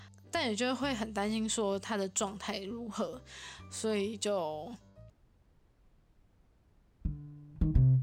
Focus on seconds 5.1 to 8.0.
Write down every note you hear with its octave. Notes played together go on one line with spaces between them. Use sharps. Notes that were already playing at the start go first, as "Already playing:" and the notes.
D3
D#3
C3